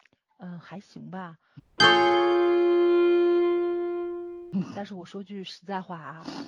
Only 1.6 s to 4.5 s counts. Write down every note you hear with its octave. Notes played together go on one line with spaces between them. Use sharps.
F4 G#4 A4 C#5 G6